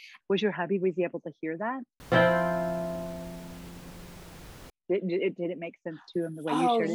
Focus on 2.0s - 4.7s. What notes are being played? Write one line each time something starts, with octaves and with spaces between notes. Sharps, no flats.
F3 C4 E4 G5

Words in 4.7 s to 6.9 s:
Did, did, it, did it make sense to him the way you oh, shared it?